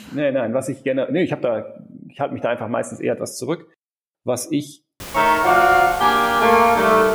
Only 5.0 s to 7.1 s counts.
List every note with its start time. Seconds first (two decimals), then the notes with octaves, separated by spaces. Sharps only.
5.15 D#3 A3 C#5 E5 A#5
5.44 F3 F#4 D5 F5 F#5
6.01 A#3 D4 G4 G#5
6.41 A3 A#3
6.76 D#3 G3 A3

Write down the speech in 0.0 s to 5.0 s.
Nein, nein, was ich gerne, nee, ich habe da, ich halte mich da einfach meistens eher etwas zurück. Was ich